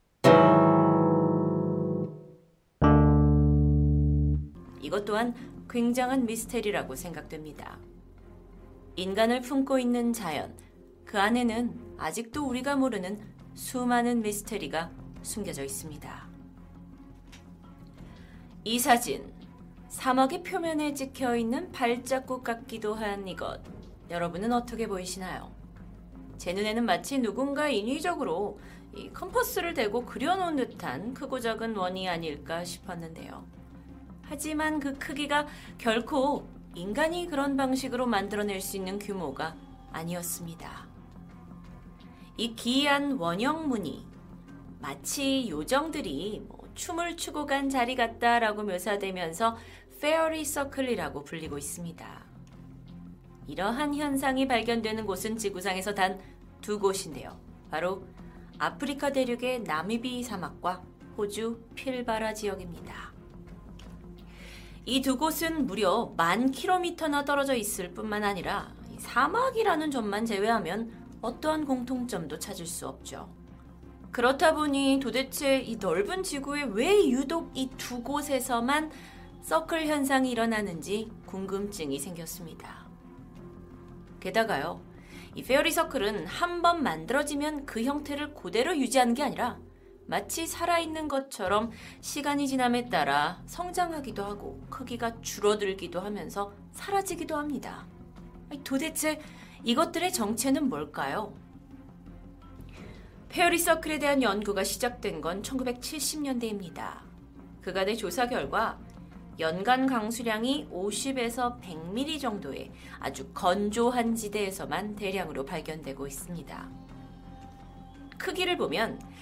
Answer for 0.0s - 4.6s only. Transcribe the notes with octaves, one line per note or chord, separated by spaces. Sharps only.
G#2 D#3 E3 F#3
D2 D3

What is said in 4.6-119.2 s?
이것 또한 굉장한 미스테리라고 생각됩니다. 인간을 품고 있는 자연, 그 안에는 아직도 우리가 모르는 수많은 미스테리가 숨겨져 있습니다. 이 사진, 사막의 표면에 찍혀 있는 발자국 같기도 한 이것, 여러분은 어떻게 보이시나요? 제 눈에는 마치 누군가 인위적으로 이 컴퍼스를 대고 그려놓은 듯한 크고 작은 원이 아닐까 싶었는데요. 하지만 그 크기가 결코 인간이 그런 방식으로 만들어낼 수 있는 규모가 아니었습니다. 이 기이한 원형 무늬, 마치 요정들이 뭐 춤을 추고 간 자리 같다라고 묘사되면서 fairy circle이라고 불리고 있습니다. 이러한 현상이 발견되는 곳은 지구상에서 단 두 곳인데요. 바로 아프리카 대륙의 나미비 사막과 호주 필바라 지역입니다. 이 두 곳은 무려 만 킬로미터나 떨어져 있을 뿐만 아니라 사막이라는 점만 제외하면 어떠한 공통점도 찾을 수 없죠. 그렇다 보니 도대체 이 넓은 지구에 왜 유독 이 두 곳에서만 서클 현상이 일어나는지 궁금증이 생겼습니다. 게다가요, 이 페어리 서클은 한 번 만들어지면 그 형태를 그대로 유지하는 게 아니라 마치 살아있는 것처럼 시간이 지남에 따라 성장하기도 하고 크기가 줄어들기도 하면서 사라지기도 합니다. 도대체 이것들의 정체는 뭘까요? 페어리 서클에 대한 연구가 시작된 건 1970년대입니다. 그간의 조사 결과 연간 강수량이 50에서 100mm 정도의 아주 건조한 지대에서만 대량으로 발견되고 있습니다. 크기를 보면